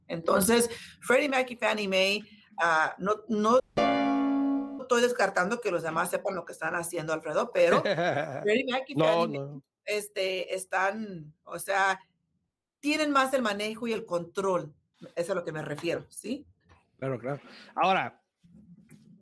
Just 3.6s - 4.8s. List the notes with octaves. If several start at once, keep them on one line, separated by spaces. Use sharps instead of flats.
A3 C#4 B4 D5 E5 F5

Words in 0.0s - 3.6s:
Entonces, Freddie Mac y Fannie Mae, uh, no, no